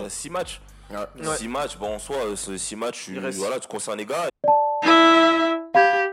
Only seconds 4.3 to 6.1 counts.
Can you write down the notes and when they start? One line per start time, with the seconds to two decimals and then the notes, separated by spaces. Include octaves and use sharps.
4.44 D5 A5
4.82 E4 E5
5.75 G4 F5 B5 G#6